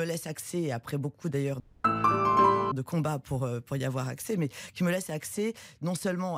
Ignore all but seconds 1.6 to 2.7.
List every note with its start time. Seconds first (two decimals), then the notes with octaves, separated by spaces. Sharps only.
1.84 A1 E6
2.04 D6
2.11 G3
2.25 C6
2.37 G3 C6
2.44 B5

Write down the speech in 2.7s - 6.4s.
de combats pour, euh, pour y avoir accès, mais qu'ils me laissent accès non seulement